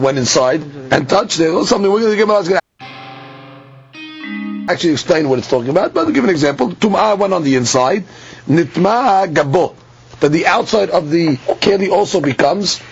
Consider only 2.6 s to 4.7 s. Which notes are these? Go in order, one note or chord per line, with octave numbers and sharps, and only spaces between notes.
C3 C4 G#4 G5
D#4
G#3 C#4